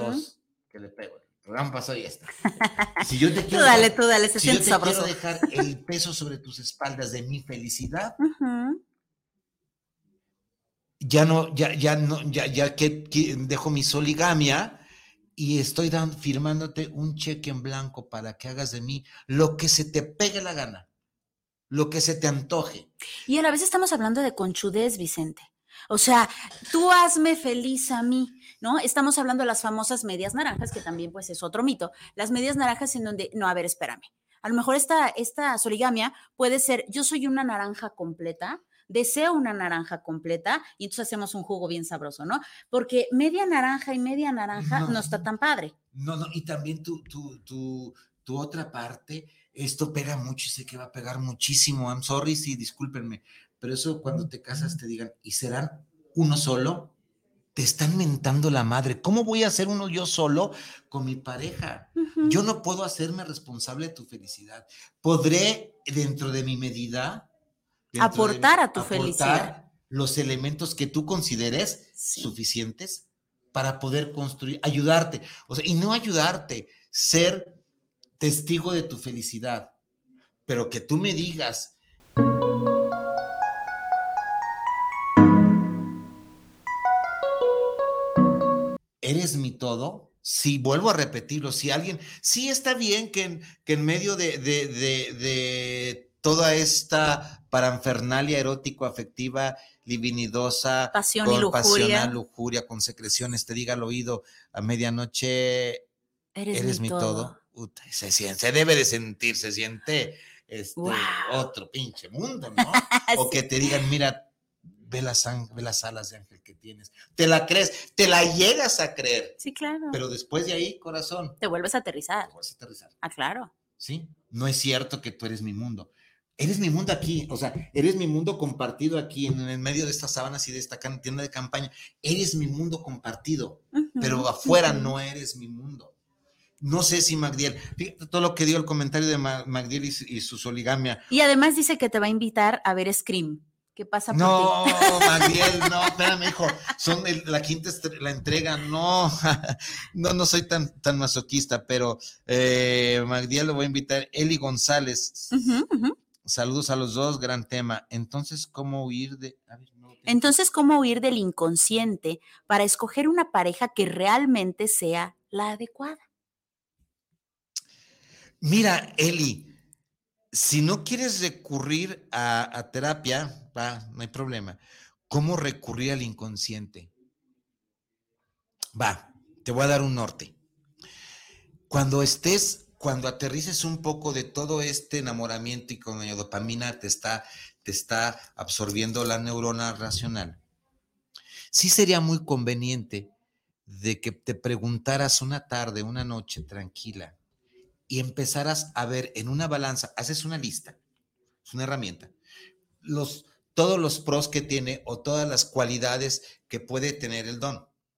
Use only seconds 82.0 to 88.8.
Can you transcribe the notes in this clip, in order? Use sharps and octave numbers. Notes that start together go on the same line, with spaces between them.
B2 A#3 C#4 C#5
B4
C#5
F5
F#5
G#5
F#5
F#5
G#5
A#5
B5
C#6
G#2 F3 G#3 B3 D#4 B5
B5
F#5
F5
C#5
B4
C#5
D#3 F#3 B3 C#5
C#5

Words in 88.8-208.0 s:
eres mi todo. Si vuelvo a repetirlo, si alguien, sí está bien que en, que en medio de, de- de- de toda esta paranfernalia erótico-afectiva, libinidosa, Pasión y lujuria. pasional, lujuria, con secreciones, te diga al oído a medianoche, Eres, eres mi todo. Se, siente, se debe de sentir, se siente este, otro pinche mundo, ¿no? O que te digan, mira, ve las, ve las alas de ángel que tienes. Te la crees, te la llegas a creer. Sí, claro. Pero después de ahí, corazón, Te vuelves a aterrizar. te vas a aterrizar. Ah, claro. ¿Sí? No es cierto que tú eres mi mundo. Eres mi mundo aquí, o sea, eres mi mundo compartido aquí en el medio de estas sábanas y de esta tienda de campaña. Eres mi mundo compartido, pero afuera no eres mi mundo. No sé si Magdiel, fíjate todo lo que dio el comentario de Ma- Magdiel y, y su soligamia. Y además dice que te va a invitar a ver Scream. ¿Qué pasa por No, ti? Magdiel, no, espérame, hijo. Son el- la quinta la entrega, no, no, no soy tan, tan masoquista, pero eh, Magdiel lo voy a invitar. Eli González, saludos a los dos, gran tema. Entonces, ¿cómo huir de...? a ver, no lo tengo. Entonces, ¿cómo huir del inconsciente para escoger una pareja que realmente sea la adecuada? Mira, Eli, si no quieres recurrir a, terapia, va, no hay problema. ¿Cómo recurrir al inconsciente? Va, te voy a dar un norte. Cuando estés, cuando aterrices un poco de todo este enamoramiento y con la dopamina te está, te está absorbiendo la neurona racional, sí sería muy conveniente de que te preguntaras una tarde, una noche tranquila, y empezaras a ver en una balanza, haces una lista, es una herramienta, los, todos los pros que tiene o todas las cualidades que puede tener el don